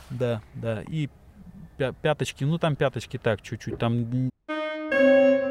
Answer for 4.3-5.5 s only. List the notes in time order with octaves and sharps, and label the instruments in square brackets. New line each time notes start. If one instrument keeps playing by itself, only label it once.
[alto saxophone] D#4
[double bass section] C4 [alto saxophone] C#5